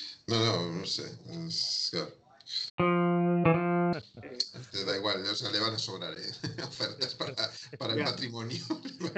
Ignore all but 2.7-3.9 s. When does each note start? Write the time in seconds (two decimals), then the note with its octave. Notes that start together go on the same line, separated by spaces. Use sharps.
2.80 F3
3.45 E3
3.54 F3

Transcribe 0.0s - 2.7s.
No, no, no sé. Es.